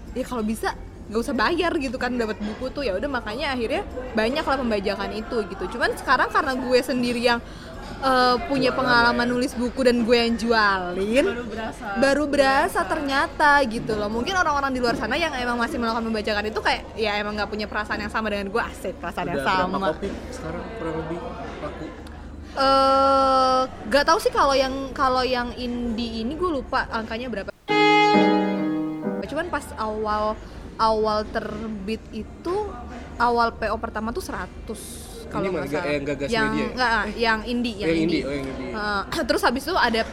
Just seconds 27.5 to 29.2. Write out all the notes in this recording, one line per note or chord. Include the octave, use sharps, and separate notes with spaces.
D#3 G#4
G3 B3 D#4
D#3
G3 B3 D#4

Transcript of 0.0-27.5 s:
ya kalau bisa nggak usah bayar gitu kan dapat buku tuh. Ya udah makanya akhirnya banyak lah pembajakan itu gitu. Cuman sekarang karena gue sendiri yang eh, punya pengalaman nulis buku dan gue yang jualin baru berasa. baru berasa ternyata gitu loh. Mungkin orang-orang di luar sana yang emang masih melakukan pembajakan itu kayak ya emang nggak punya perasaan yang sama dengan gue. Asik perasaan yang udah berapa sama. kopi sekarang kurang lebih laku? Eh gak tahu sih kalau yang kalau yang indie ini gue lupa angkanya berapa.